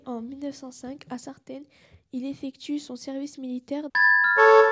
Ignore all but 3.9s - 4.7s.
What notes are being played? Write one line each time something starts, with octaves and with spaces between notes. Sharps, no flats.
B5 G#6 A6
F6
A4 C#5